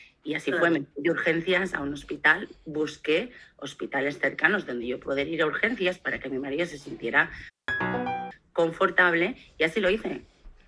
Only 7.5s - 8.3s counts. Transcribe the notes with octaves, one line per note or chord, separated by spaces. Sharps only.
G#6
B1
B3
G5